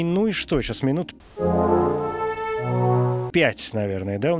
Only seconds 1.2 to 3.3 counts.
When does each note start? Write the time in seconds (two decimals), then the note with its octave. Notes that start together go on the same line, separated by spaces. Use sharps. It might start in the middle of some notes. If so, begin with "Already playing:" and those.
1.36 F2 D3 F3 G#3 G#4
1.66 A4
1.96 A4
2.56 B2 F#3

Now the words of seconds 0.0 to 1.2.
Ну и что, сейчас минут